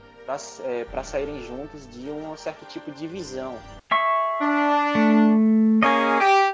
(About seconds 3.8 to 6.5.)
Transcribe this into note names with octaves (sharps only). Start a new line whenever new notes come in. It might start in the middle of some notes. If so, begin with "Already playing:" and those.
G#4 E5 C#6
D4
A3
A#3 C#4 G#4 D#5 G#5
G4